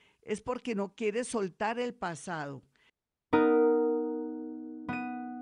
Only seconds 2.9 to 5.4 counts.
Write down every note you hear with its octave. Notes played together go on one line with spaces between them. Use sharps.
B3 D#4 A#4
B3 D#7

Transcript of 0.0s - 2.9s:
es porque no quiere soltar el pasado.